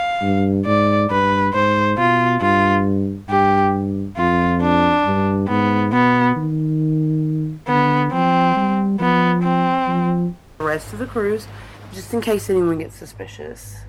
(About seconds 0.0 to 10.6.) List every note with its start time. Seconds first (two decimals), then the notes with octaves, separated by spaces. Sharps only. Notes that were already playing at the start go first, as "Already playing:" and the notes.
Already playing: F5
0.22 G2
0.66 G#2 D5
1.10 G2 B4
1.54 G#2 C5
1.98 B2 F4
2.41 G2 F4
3.29 G2 G4
4.17 F2 F4
4.61 D4
5.06 G2
5.48 G#2 B3
5.92 B2 B3
6.36 D#3
7.68 D3 B3
8.12 F3 C4
8.56 G3
9.00 F3 B3
9.43 C4
9.88 F3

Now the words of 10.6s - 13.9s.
rest of the cruise, just in case anyone gets suspicious.